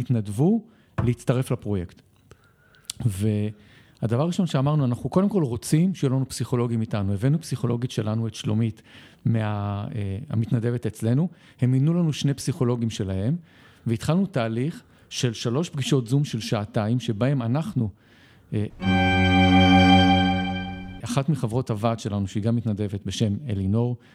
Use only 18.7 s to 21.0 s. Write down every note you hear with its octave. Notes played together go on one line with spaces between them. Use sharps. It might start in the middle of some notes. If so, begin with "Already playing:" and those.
F#2 G5